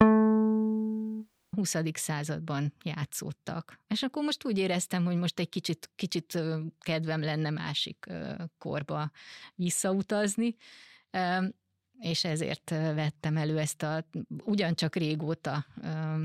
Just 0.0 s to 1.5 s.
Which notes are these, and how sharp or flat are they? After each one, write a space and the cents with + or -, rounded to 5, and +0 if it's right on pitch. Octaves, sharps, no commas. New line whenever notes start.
A3 -15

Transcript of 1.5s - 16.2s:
20. században játszódtak. És akkor most úgy éreztem, hogy most egy kicsit, kicsit kedvem lenne másik korba visszautazni, és ezért vettem elő ezt a ugyancsak régóta